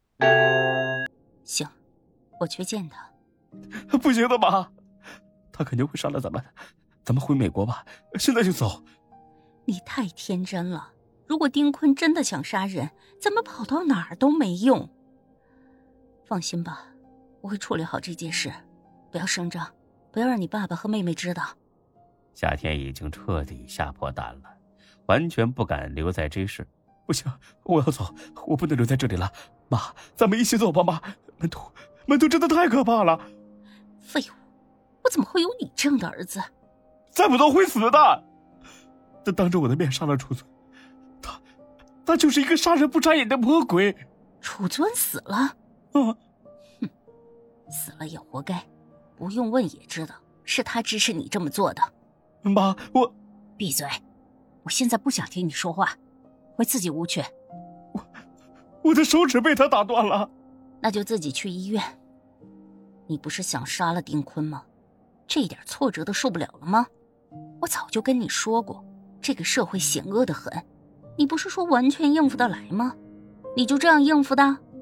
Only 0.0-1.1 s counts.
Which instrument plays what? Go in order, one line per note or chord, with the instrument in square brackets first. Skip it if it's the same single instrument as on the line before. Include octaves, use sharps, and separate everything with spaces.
[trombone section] C3 [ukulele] F#4 G4 A4 [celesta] E5 [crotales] G#6 F7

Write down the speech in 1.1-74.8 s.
行，我去见他。不行的，妈，他肯定会杀了咱们。咱们回美国吧，现在就走。你太天真了。如果丁坤真的想杀人，咱们跑到哪儿都没用。放心吧，我会处理好这件事。不要声张，不要让你爸爸和妹妹知道。夏天已经彻底吓破胆了，完全不敢留在这室。不行，我要走，我不能留在这里了。妈，咱们一起走吧，妈。门徒，门徒真的太可怕了！废物，我怎么会有你这样的儿子？再不走会死的！他当着我的面杀了楚尊，他，他就是一个杀人不眨眼的魔鬼。楚尊死了？啊，哼，死了也活该，不用问也知道是他指使你这么做的。妈，我闭嘴！我现在不想听你说话，回自己屋去。我，我的手指被他打断了。那就自己去医院。你不是想杀了丁坤吗？这点挫折都受不了了吗？我早就跟你说过，这个社会险恶的很，你不是说完全应付得来吗？你就这样应付的？